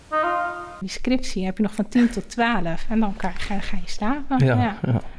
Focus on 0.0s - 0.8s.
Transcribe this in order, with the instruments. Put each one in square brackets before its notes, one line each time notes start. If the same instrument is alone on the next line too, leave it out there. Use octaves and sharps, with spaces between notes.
[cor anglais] D#4
F4